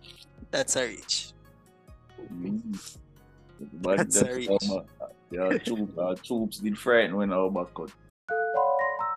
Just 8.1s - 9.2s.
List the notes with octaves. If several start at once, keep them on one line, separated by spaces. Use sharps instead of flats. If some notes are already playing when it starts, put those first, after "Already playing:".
A4 F5 F#6
C#5 D5 F5 F#5 B5 C6
C6 A#6
A#5 E6